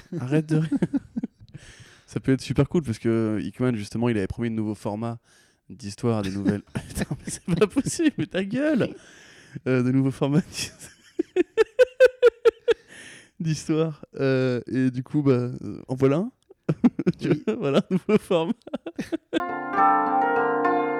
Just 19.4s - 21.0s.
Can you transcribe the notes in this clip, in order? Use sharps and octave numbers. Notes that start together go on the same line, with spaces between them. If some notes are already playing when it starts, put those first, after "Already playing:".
Already playing: C4 F4
D3
G3 G4 A4
C4
A#4
D3
D3 F4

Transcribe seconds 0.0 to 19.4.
arrête de. ça peut être super cool, parce que Hickman, justement, il avait promis de nouveaux formats d'histoire, des nouvelles. Mais c'est pas possible, mais ta gueule Euh, De nouveaux formats d'histoire. Euh, et du coup, bah, euh, en voilà un. Vois, voilà, un nouveau format.